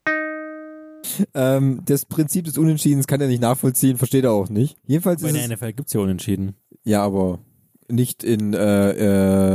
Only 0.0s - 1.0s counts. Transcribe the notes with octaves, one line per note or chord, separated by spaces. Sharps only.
D#4